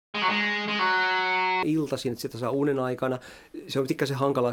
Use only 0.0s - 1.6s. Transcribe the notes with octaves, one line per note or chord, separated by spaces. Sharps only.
G#3
F#3
G#3
G#3
F#3